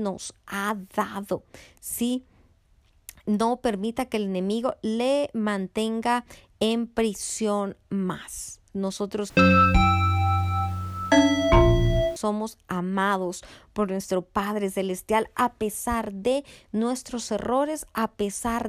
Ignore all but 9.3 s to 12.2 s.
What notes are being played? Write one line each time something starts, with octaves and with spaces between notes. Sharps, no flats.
F#2 C5 E6
E4 G5
C#4 D4 C#5 E5
D1 A#1 F4 A#5